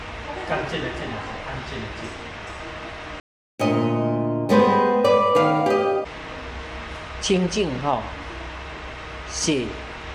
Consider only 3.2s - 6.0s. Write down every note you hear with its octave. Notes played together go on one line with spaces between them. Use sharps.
D2 A#2 D#5
G3 G#3 B3 C5
B4 D5
D#3 B3 F5
G4 D#5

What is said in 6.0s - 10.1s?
清净哈，写